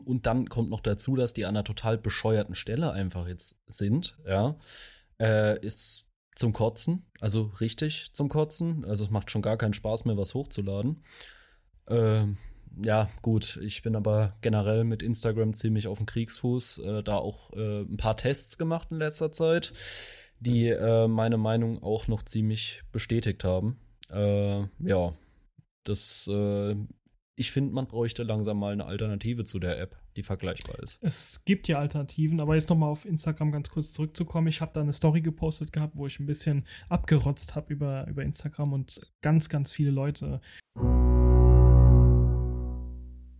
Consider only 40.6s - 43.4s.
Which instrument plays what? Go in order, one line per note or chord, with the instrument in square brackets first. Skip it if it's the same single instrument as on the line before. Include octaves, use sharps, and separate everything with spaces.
[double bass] B1 B2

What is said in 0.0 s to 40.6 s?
Und dann kommt noch dazu, dass die an einer total bescheuerten Stelle einfach jetzt sind. Ja, äh, ist zum Kotzen, also richtig zum Kotzen. Also es macht schon gar keinen Spaß mehr, was hochzuladen. Äh, ja, gut, ich bin aber generell mit Instagram ziemlich auf dem Kriegsfuß, äh, da auch äh, ein paar Tests gemacht in letzter Zeit, die äh, meine Meinung auch noch ziemlich bestätigt haben. Äh, ja, das äh, ich finde, man bräuchte langsam mal eine Alternative zu der App, die vergleichbar ist. Es gibt ja Alternativen, aber jetzt nochmal auf Instagram ganz kurz zurückzukommen. Ich habe da eine Story gepostet gehabt, wo ich ein bisschen abgerotzt habe über, über Instagram und ganz, ganz viele Leute,